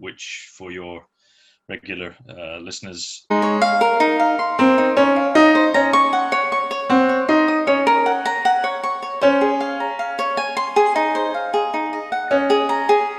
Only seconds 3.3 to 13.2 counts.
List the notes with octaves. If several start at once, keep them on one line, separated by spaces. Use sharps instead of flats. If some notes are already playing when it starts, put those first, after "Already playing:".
Already playing: G#3 D#4
C#5
F5
A#4
D#4
F5
C6
C4 A#4
D#4
C#4 C#5
F5
D#4 D#5
C5
C#4 A#5
C#6
F#5
C#5
C#6
C#5
C4 F#5
C#5
D#4 C6
D#6
C#4 C#5
A#4
F#5
A#5
F#5
C#5
C#6
C#5
C#4 C5
G#4
F5
A#5
F5
C#5
G#5
C6
G#4
D#4
C5
F5
G#4
D#4
D#5
F#5
C#4 D#5
G#4
A#5
G#4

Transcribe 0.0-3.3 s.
which, for your regular uh, listeners,